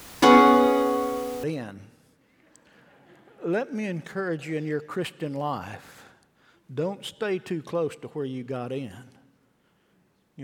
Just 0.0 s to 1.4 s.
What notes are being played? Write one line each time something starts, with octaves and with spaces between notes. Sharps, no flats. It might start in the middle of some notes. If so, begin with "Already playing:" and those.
B3 C#4 G#4 F#5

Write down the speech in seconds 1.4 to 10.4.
in. Let me encourage you in your Christian life don't stay too close to where you got in. You